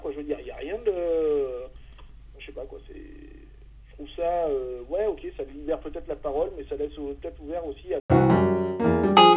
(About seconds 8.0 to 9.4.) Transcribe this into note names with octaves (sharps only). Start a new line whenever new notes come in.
C2 E3 F#4
F#2 G3
E2 A#3
G3
F3 G#4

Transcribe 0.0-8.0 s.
Quoi. Je veux dire, il n'y a rien de... Je sais pas quoi, c'est... Je trouve ça... euh, ouais, ok, ça libère peut-être la parole, mais ça laisse peut-être ouvert aussi à